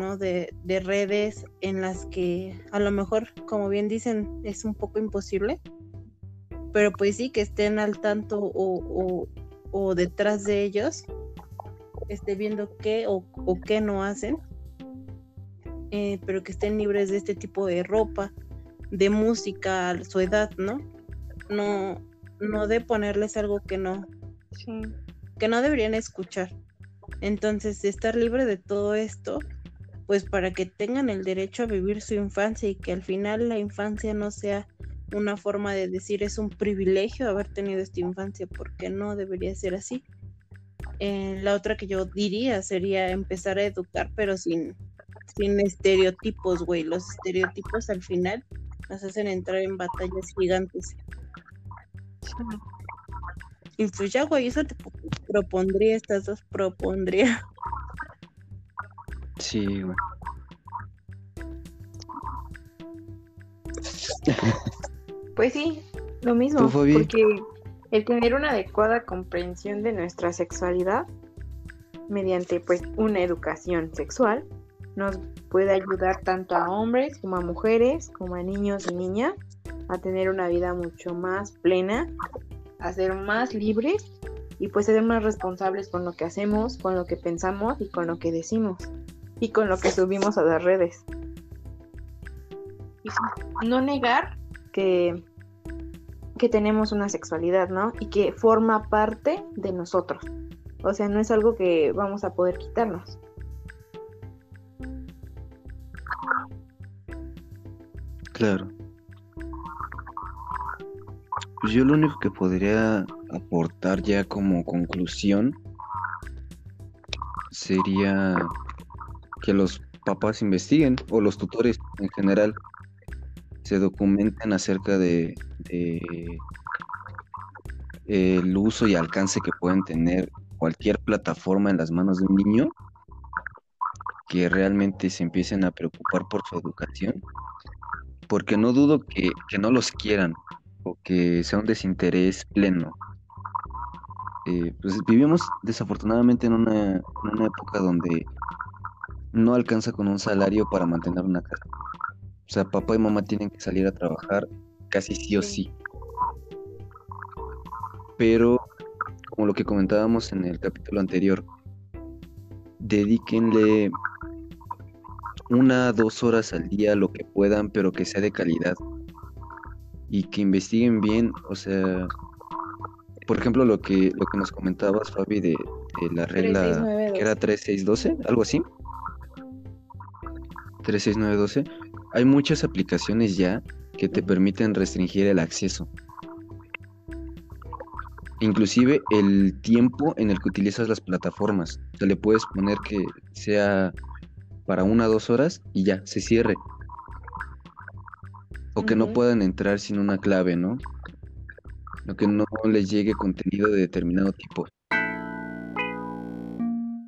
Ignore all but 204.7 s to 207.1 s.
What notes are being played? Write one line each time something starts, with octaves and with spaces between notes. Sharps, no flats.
A#1 E4 A4 F#6 G6 B6
G#4 B4
A#3